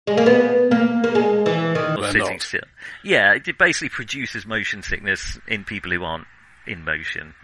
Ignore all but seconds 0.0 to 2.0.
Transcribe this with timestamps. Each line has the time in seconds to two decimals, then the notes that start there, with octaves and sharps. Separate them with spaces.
0.07 G#3
0.17 A#3
0.26 B3
0.71 A#3
1.04 A#3
1.15 G#3
1.46 E3
1.75 D#3